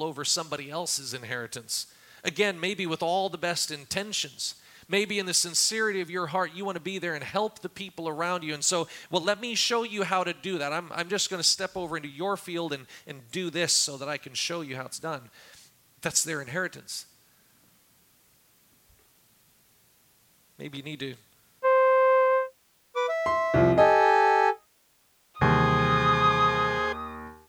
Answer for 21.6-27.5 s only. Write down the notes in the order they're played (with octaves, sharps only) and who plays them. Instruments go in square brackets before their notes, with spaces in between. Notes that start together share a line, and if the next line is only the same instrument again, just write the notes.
[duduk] C5
[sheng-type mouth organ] B4 D6
E5
[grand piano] C6
C2 F3
[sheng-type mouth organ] G4 A4 G#5 [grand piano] D#5
[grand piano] D#2 [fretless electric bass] C3 E3 G3 [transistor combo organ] G#4 C5 [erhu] D#6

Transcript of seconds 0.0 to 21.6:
over somebody else's inheritance. Again, maybe with all the best intentions. Maybe in the sincerity of your heart, you want to be there and help the people around you. And so, well, let me show you how to do that. I'm, I'm just going to step over into your field and, and do this so that I can show you how it's done. That's their inheritance. Maybe you need to